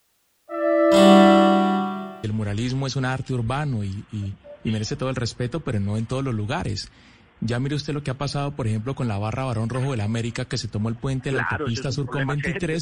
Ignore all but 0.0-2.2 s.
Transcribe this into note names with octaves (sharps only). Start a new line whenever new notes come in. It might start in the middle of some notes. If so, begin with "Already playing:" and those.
E4 D5 E5
G3 D4 F#4